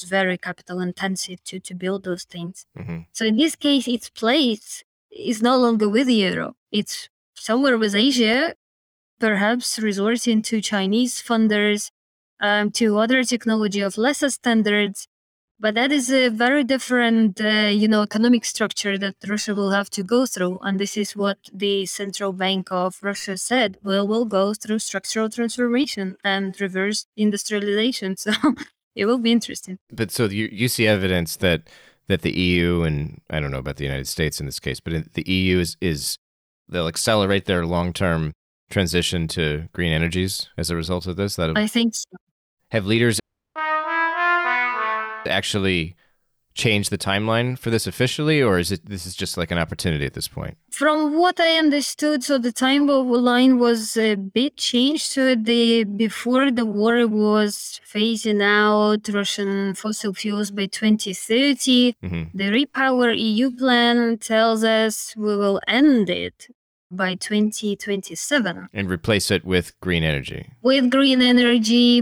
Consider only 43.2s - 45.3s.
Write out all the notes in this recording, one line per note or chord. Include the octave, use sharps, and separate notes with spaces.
D#4
E4
F4
B3
A3